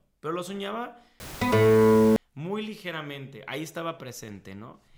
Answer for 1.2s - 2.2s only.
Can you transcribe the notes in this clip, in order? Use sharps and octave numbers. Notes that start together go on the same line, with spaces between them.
B3
A2 A3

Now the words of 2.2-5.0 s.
muy ligeramente, ahí estaba presente, ¿no?